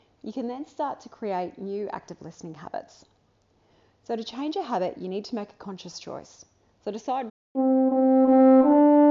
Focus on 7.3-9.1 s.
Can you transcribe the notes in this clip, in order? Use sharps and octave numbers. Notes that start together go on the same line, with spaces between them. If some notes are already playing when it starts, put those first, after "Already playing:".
C4
C4
C4
D4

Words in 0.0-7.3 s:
you can then start to create new active listening habits. So, to change a habit, you need to make a conscious choice. So, decide